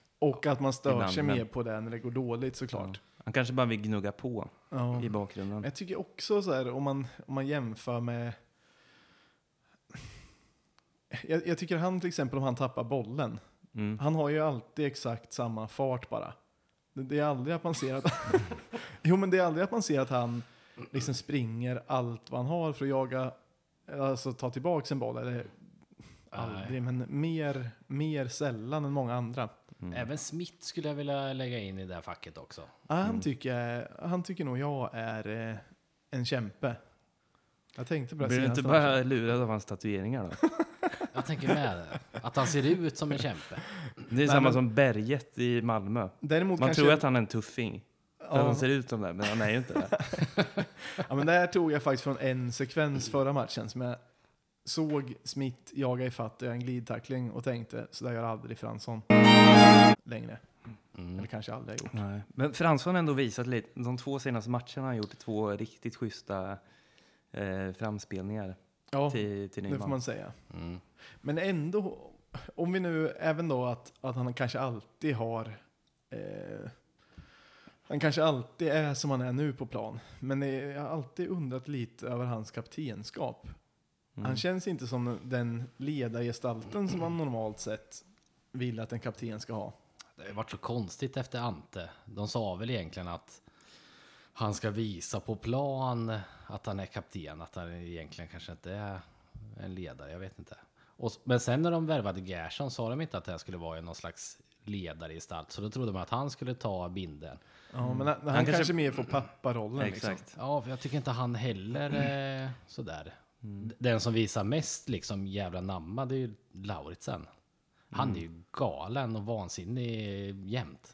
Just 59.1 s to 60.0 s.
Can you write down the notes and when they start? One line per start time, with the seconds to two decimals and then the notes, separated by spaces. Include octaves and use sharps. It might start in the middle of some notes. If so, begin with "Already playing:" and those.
Already playing: A#2 G#3 D#4
59.24 G5 A#5
59.55 F5 G#5